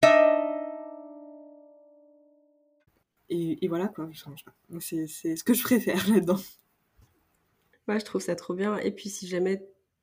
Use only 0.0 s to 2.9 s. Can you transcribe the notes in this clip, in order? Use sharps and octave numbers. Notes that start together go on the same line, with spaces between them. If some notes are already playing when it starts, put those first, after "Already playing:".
D4 D#4 D#5 E5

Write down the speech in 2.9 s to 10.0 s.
Et, voilà, quoi, je change pas. C'est ce que je préfère là-dedans. Ouais, je trouve ça trop bien. Et puis, si jamais